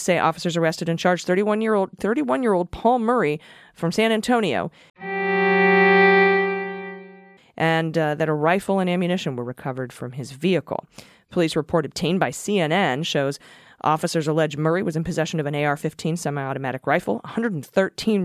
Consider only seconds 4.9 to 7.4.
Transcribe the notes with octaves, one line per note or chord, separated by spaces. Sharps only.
F#3 G4